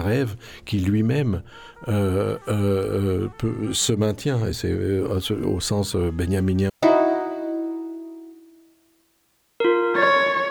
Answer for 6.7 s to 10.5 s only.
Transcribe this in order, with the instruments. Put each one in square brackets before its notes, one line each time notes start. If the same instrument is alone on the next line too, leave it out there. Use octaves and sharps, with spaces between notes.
[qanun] D#4 E4 F#4
[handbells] F4 A#4
[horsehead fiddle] C#5 [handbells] A6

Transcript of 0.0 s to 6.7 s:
rêve qui lui-même se maintient, et c'est au sens benjaminien